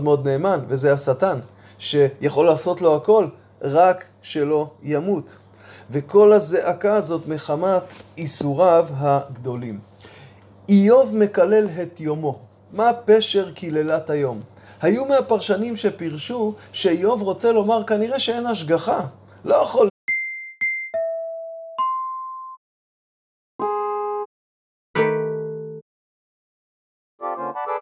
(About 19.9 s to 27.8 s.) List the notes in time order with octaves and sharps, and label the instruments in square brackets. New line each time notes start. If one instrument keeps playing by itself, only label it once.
[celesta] C7
C7
E5
C6
[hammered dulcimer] G#4 C5
[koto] D#3 A3 G4 B4
[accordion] C4 F4 G4 A4 D5
D3 A#3 C#4 F4 C5
D5 F#5 A5 B5
G#4 A4 B4 D5 D6 E6